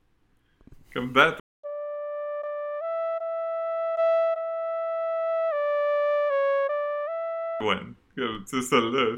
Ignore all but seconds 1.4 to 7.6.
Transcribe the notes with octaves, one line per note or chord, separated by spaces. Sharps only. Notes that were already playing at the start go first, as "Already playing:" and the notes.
D5
D5
E5
E5
E5
E5
D5
C#5
D5
E5